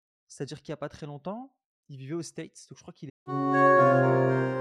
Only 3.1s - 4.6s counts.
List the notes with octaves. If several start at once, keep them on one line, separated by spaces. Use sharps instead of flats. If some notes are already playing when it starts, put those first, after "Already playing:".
C#3 F#4
C#5
C3 F4
A#4
C5